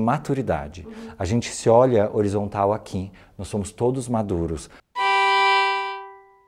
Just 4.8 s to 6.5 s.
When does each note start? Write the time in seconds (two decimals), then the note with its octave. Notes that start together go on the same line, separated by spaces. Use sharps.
4.97 G4 B5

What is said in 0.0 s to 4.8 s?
maturidade. Uhum. A gente se olha horizontal aqui, nós somos todos maduros.